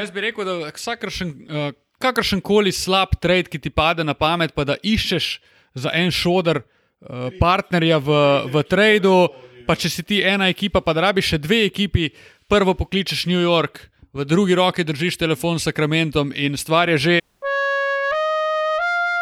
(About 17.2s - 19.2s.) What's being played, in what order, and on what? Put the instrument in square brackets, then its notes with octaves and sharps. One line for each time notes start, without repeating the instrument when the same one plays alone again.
[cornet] C#5
D#5
F5